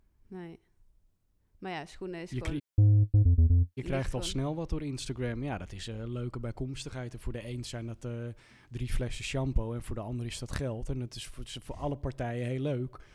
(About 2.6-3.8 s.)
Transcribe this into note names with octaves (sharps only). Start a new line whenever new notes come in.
G#2
G#2
F2
E2
F2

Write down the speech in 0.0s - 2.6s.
Nee. Maar ja, schoenen is Je, gewoon...